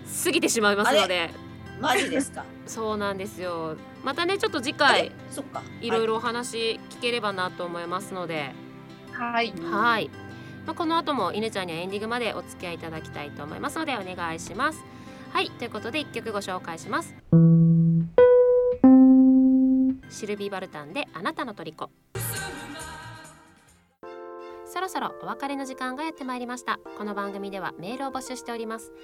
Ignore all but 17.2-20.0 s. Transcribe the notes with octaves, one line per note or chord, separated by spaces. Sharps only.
E3
B4
C4